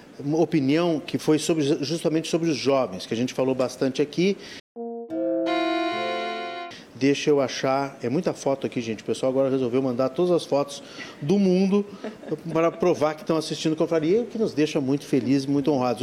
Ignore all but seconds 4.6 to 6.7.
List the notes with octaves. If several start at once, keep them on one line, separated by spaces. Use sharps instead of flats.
A#3
F3 E4
A#3 F4 F#4
C3 A3